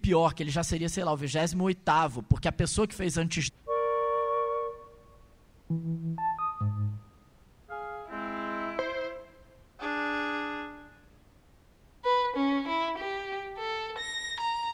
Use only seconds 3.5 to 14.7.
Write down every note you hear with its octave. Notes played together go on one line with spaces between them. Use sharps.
A#4 D5 C#6
E3
A5
D#6
G#2
G#4 F5
G#3 C4 E4
C5
D4 G#4
B4
C#4
E4
G4
A4
A#6
A#5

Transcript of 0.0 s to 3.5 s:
pior, que ele já seria, sei lá, o 28 porque a pessoa que fez antes